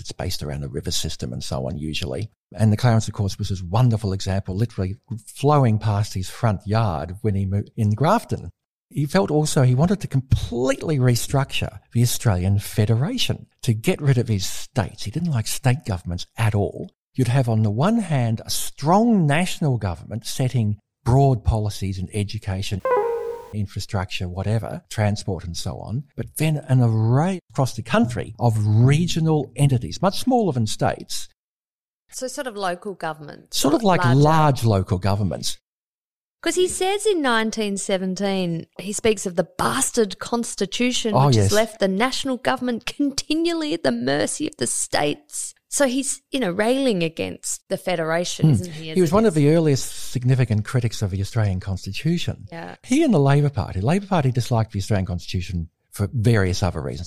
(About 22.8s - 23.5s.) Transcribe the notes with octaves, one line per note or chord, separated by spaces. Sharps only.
C5
B4
G#4
A#4